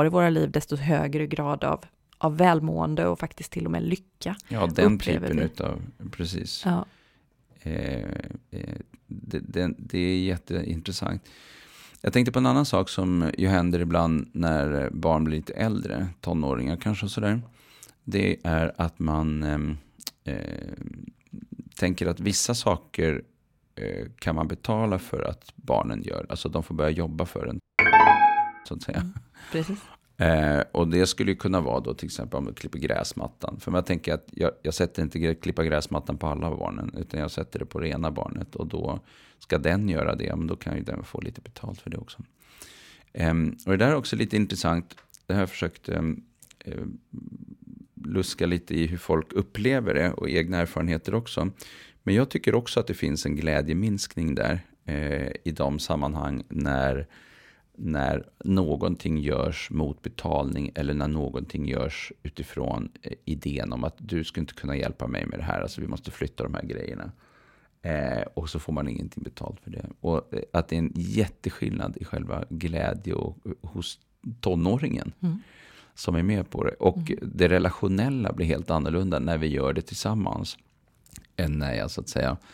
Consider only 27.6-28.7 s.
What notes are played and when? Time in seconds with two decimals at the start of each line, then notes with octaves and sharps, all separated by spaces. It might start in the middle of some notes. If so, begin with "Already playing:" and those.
27.79 C#7
27.86 G6
27.93 A5
28.00 B5
28.07 G#5